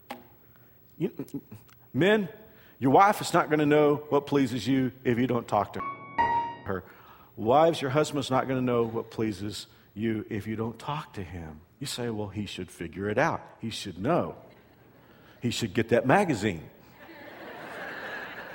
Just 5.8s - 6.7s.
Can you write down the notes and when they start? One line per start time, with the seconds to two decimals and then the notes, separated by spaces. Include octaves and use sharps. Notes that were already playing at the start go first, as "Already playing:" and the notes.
Already playing: C#6
6.18 A#5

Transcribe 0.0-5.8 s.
You, men, your wife is not going to know what pleases you if you don't talk to